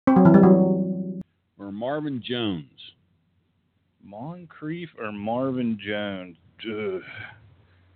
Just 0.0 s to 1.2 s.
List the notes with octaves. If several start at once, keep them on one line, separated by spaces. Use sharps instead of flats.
C4
F#3
E3
G3
F#3